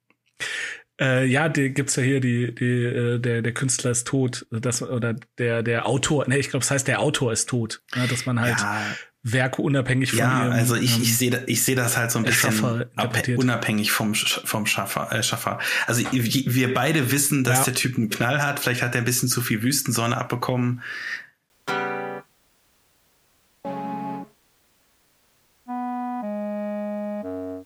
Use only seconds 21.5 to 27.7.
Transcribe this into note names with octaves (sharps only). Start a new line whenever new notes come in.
C#3 G3 B3 G4
C#3 F#3 G#3 A3 C#4 G#5
B3
G#3
F#2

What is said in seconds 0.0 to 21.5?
Äh, ja, die gibt's ja hier, die, die, äh, der, der Künstler ist tot. Das, oder der, der Autor, ne, ich glaube, es heißt, der Autor ist tot. Ja, dass man halt ja. Werke unabhängig von ja, ihrem, also ich, ich sehe ich sehe das halt so ein bisschen unabhängig vom vom Schaffer, äh, Schaffer. Also wir beide wissen, dass ja. der Typ einen Knall hat. Vielleicht hat er ein bisschen zu viel Wüstensonne abbekommen.